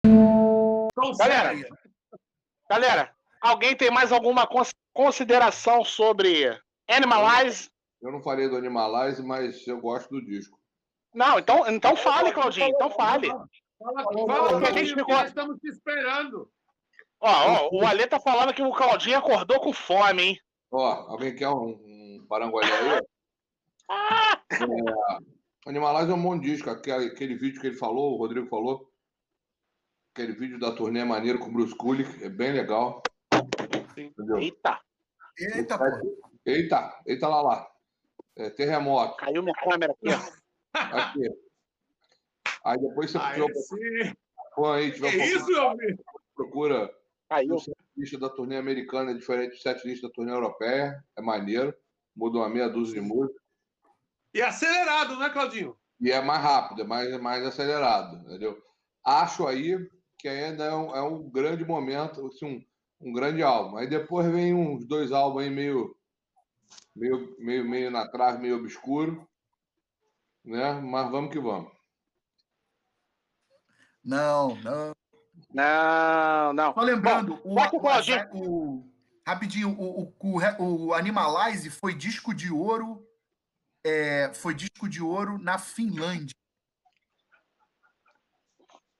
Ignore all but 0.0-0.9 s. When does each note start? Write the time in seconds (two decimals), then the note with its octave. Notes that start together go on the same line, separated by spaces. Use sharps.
0.04 A3